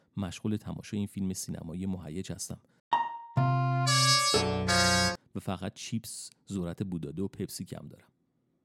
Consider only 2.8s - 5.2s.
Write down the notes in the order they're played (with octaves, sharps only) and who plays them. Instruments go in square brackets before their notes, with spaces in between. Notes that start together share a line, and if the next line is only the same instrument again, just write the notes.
[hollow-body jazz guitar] A#5
[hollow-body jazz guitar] C3 [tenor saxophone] F4
[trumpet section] C#5 [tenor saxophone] D5
[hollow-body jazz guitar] B1 F#2 A4 [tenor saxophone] D3
[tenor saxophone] F3 [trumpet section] C#4 C#5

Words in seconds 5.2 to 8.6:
و فقط چیپس، ذرت بوداده و پپسی کم دارم.